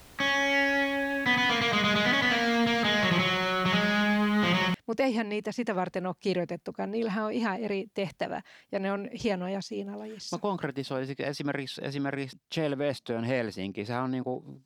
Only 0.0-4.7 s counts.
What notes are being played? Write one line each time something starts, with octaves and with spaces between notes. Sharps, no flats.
C#4
B3
B3
A#3
A#3
G#3
G#3
G#3
B3
C#4
B3
A#3
A#3
G#3
F#3
F3
F#3
F#3
G#3
F3
F#3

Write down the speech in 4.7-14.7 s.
Mutta eihän niitä sitä varten ole kirjoitettukaan. Niillähän on ihan eri tehtävä ja ne on hienoja siinä lajissa. Mä konkretisoisin esimerkiksi, esimerkiksi Chell Western Helsinki. Sehän on niin kuin,